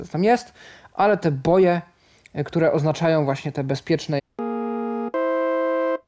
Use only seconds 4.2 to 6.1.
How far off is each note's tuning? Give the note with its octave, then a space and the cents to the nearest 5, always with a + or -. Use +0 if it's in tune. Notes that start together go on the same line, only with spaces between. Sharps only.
A#3 +0 G#4 +0
E4 -15 C5 +0